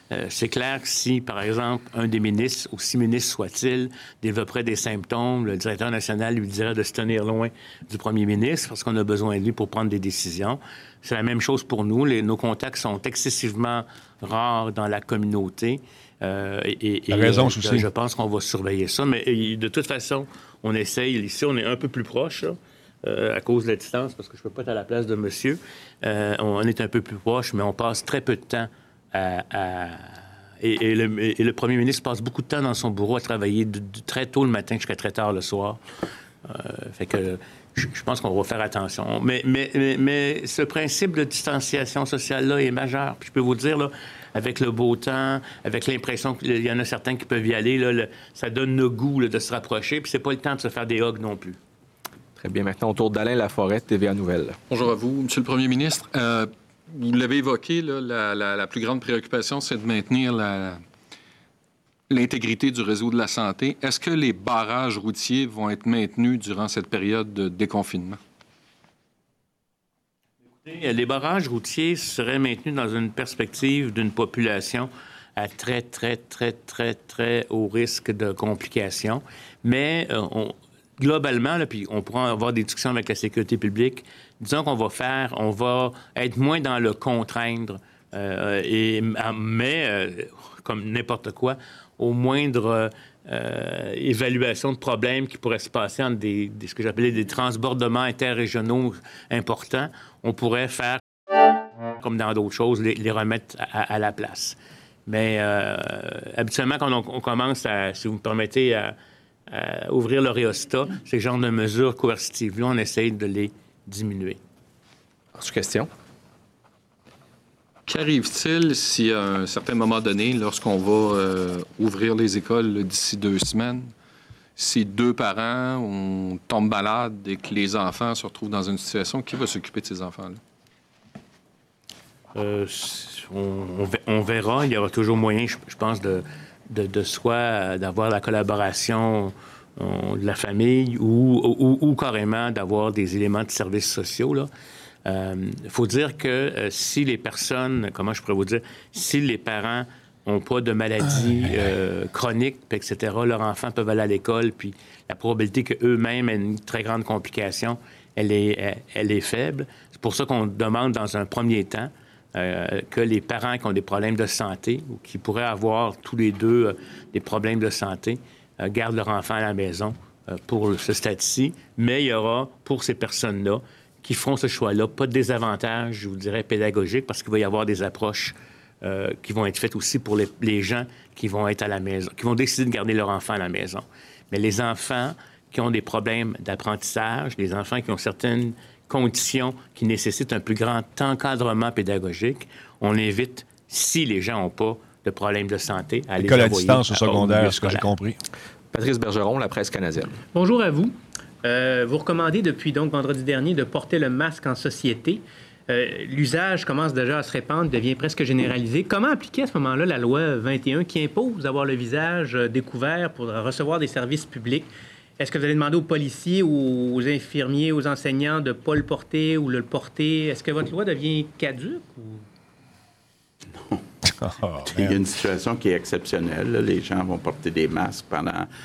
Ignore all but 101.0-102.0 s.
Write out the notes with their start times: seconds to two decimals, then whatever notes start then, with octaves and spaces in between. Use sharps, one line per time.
101.30 A3 D4 G4 D5
101.74 A#2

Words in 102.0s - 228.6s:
comme dans d'autres choses, les, remettre à, la place. Mais habituellement, quand on, commence à, si vous me permettez, à, ouvrir le réostat, ces genres de mesures coercitives-là, on essaye de les diminuer. Sous question? Qu'arrive-t-il si à un certain moment donné, lorsqu'on va euh, ouvrir les écoles d'ici deux semaines, si deux parents on tombe malade et que les enfants se retrouvent dans une situation, qui va s'occuper de ces enfants-là? Euh, on, verra. Il y aura toujours moyen, je, pense, de, de, soit d'avoir la collaboration euh, de la famille ou, ou carrément d'avoir des éléments de services sociaux. Il euh, faut dire que euh, si les personnes, comment je pourrais vous dire, si les parents n'ont pas de maladie euh, chronique, etc., leurs enfants peuvent aller à l'école, puis la probabilité qu'eux-mêmes aient une très grande complication, elle est, elle est faible. C'est pour ça qu'on demande dans un premier temps que les parents qui ont des problèmes de santé ou qui pourraient avoir tous les deux des problèmes de santé gardent leur enfant à la maison pour ce stade-ci. Mais il y aura, pour ces personnes-là, qui feront ce choix-là. Pas de désavantage, je vous dirais, pédagogique, parce qu'il va y avoir des approches euh, qui vont être faites aussi pour les, gens qui vont être à la maison, qui vont décider de garder leur enfant à la maison. Mais les enfants qui ont des problèmes d'apprentissage, les enfants qui ont certaines conditions qui nécessitent un plus grand encadrement pédagogique, on invite, si les gens n'ont pas de problèmes de santé à École à distance au secondaire, ce que j'ai compris. Patrice Bergeron, la presse canadienne. Bonjour à vous. Euh, vous recommandez depuis donc vendredi dernier de porter le masque en société. Euh, l'usage commence déjà à se répandre, devient presque généralisé. Comment appliquer à ce moment-là la loi 21 qui impose d'avoir le visage euh, découvert pour recevoir des services publics? Est-ce que vous allez demander aux policiers, aux infirmiers, aux enseignants de ne pas le porter ou le porter? Est-ce que votre loi devient caduque? Non. Oh, Il y a une situation qui est exceptionnelle. Les gens vont porter des masques pendant